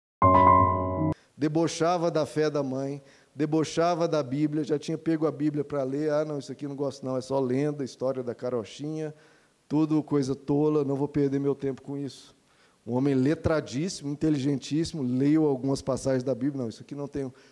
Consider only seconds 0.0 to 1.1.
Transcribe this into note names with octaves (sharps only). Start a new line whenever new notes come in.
F#2 C6
B5
C6
F#2
D#3